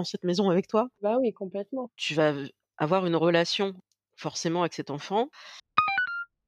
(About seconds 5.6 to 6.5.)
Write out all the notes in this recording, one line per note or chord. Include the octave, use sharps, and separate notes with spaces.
D#6
G5
F#6
F6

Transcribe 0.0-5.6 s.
cette maison avec toi. Bah oui, complètement. Tu vas avoir une relation forcément avec cet enfant.